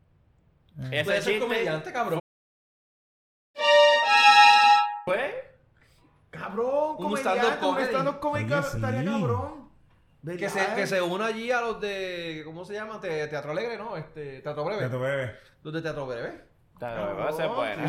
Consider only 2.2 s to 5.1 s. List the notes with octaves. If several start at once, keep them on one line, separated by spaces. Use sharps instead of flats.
D5 A#5
G#5 A#5 E6